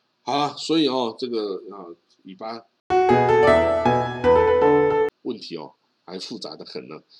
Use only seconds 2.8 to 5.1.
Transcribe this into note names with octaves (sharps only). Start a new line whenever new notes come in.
F#4
B2 G#4
A4
D5
E2 E5
B2 G#5
E2 B4
A4
B4
D3 A4
A4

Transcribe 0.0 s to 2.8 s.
好了，所以哦，这个啊，以巴。